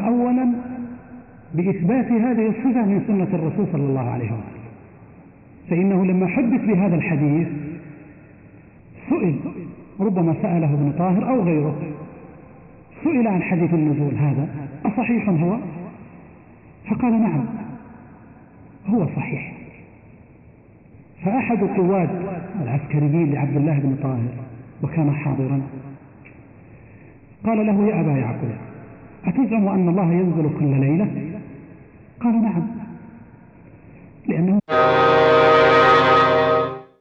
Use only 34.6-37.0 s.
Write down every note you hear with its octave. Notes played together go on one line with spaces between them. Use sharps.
F#2 C3 D#3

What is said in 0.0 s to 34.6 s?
أولا بإثبات هذه الصفة من سنة الرسول صلى الله عليه وسلم. فإنه لما حدث بهذا الحديث سئل ربما سأله ابن طاهر أو غيره سئل عن حديث النزول هذا أصحيح هو؟ فقال نعم هو صحيح. فأحد قواد العسكريين لعبد الله بن طاهر وكان حاضرا قال له يا أبا يعقوب أتزعم أن الله ينزل كل ليلة قال نعم. لأنه